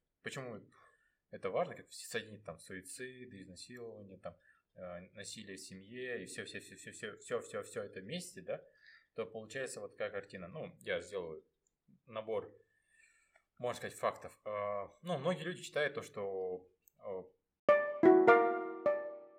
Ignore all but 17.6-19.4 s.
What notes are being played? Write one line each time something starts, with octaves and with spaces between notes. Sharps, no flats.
D5
E4 F#4
A#4 F5 D6
D5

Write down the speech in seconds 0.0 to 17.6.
почему это важно, как соединить там суициды, изнасилование, там, э, насилие в семье и все, все, все, все, все, все, все, все это вместе, да, то получается вот такая картина. Ну, я сделаю набор, можно сказать, фактов. Э, ну, многие люди считают то, что э,